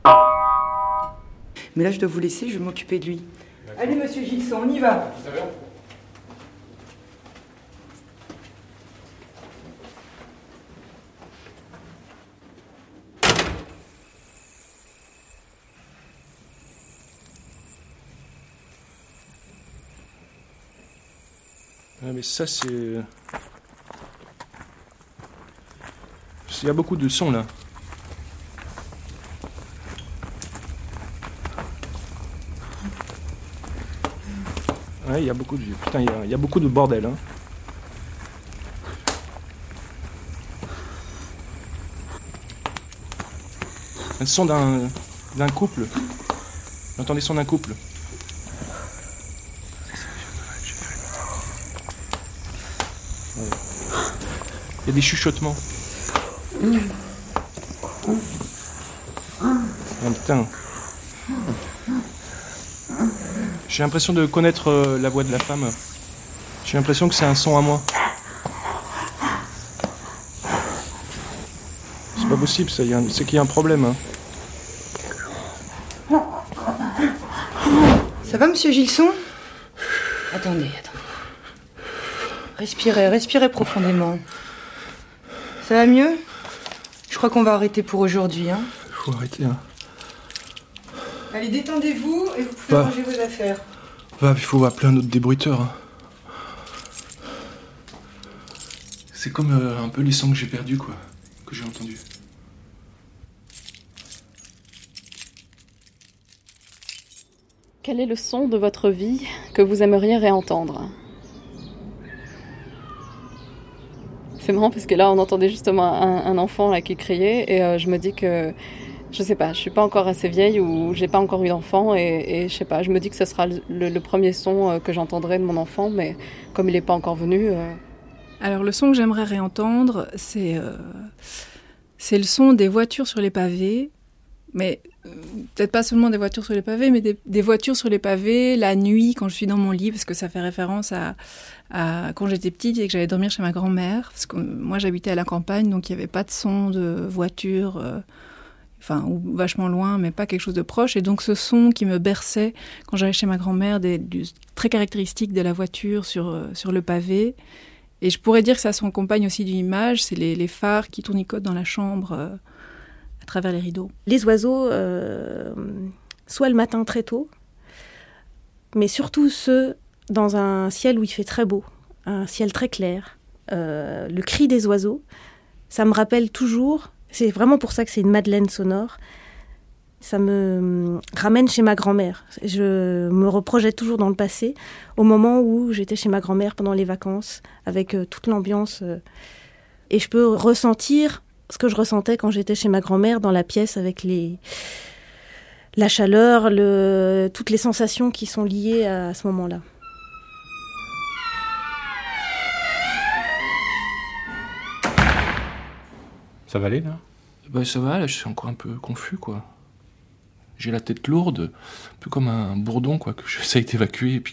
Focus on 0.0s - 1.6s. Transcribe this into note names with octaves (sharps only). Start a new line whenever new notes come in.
D#5 G5 B5 C#6 D#6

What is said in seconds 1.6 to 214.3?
Mais là, je dois vous laisser, je vais m'occuper de lui. Allez, Monsieur Gilson, on y va. Ouais, mais ça, c'est. Il y a beaucoup de sons là. Ouais, il y a beaucoup de. Putain, il y a- beaucoup de bordel. Hein. Le son d'un couple. J'entends les sons d'un couple. Il y a des chuchotements. Ah, putain. J'ai l'impression de connaître euh, la voix de la femme. J'ai l'impression que c'est un son à moi. C'est pas possible, ça. un- C'est qu'il y a un problème. hein. Ça va, Monsieur Gilson? Attendez, attendez. Respirez, respirez profondément. Ça va mieux? Je crois qu'on va arrêter pour aujourd'hui. Hein. Faut arrêter. Hein. Allez, détendez-vous et vous pouvez Bah. ranger vos affaires. Va, il faut appeler un autre débruiteur. hein. C'est comme euh, un peu les sons que j'ai perdus, quoi. Que j'ai entendus. Quel est le son de votre vie que vous aimeriez réentendre? C'est parce que là, on entendait justement un, enfant qui criait et euh, je me dis que je sais pas, je suis pas encore assez vieille ou j'ai pas encore eu d'enfant et, et je sais pas, je me dis que ce sera le, premier son euh, que j'entendrai de mon enfant, mais comme il n'est pas encore venu. euh, Alors le son que j'aimerais réentendre, c'est c'est le son des voitures sur les pavés, mais euh, peut-être pas seulement des voitures sur les pavés, mais des, voitures sur les pavés la nuit quand je suis dans mon lit, parce que ça fait référence à, quand j'étais petite et que j'allais dormir chez ma grand-mère, parce que moi j'habitais à la campagne, donc il n'y avait pas de son de voiture. euh, Enfin, ou vachement loin, mais pas quelque chose de proche. Et donc, ce son qui me berçait quand j'allais chez ma grand-mère, très caractéristique de la voiture sur, euh, sur le pavé, et je pourrais dire que ça s'accompagne aussi d'une image, c'est les, phares qui tournicotent dans la chambre euh, travers les rideaux. Les oiseaux, euh, soit le matin très tôt, mais surtout ceux dans un ciel où il fait très beau, un ciel très clair. Euh, le cri des oiseaux, ça me rappelle toujours, c'est vraiment pour ça que c'est une Madeleine sonore, ça me hum, ramène chez ma grand-mère. Je me reprojette toujours dans le passé, au moment où j'étais chez ma grand-mère pendant les vacances, avec euh, toute l'ambiance. euh, et je peux ressentir ce que je ressentais quand j'étais chez ma grand-mère dans la pièce avec les la chaleur, le, toutes les sensations qui sont liées à, ce moment-là. Ça va aller là? Bah, ça va, là je suis encore un peu confus quoi. J'ai la tête lourde, un peu comme un bourdon quoi, que j'essaye d'évacuer et puis